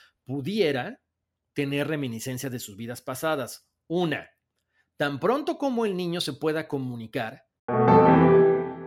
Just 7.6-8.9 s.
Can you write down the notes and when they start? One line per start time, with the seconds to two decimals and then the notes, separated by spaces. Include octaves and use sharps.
7.68 B2 A3
7.88 F2 A4
8.06 C3 E3 G4